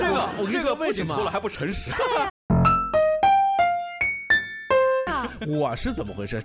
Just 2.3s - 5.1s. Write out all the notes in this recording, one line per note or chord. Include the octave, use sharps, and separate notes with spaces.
F1
E6
D#5
G5
F5
C#7
A6
C5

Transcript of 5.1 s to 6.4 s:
我是怎么回事？